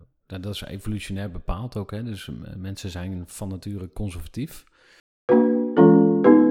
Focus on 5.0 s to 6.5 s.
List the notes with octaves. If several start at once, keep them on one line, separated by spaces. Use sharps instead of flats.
A#3 D4 F#4 B4
E3 G#3 C#4 F4 A4
B3 D#4 G4 B4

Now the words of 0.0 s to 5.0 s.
dat is evolutionair bepaald ook. Hè? Dus eh, mensen zijn van nature conservatief.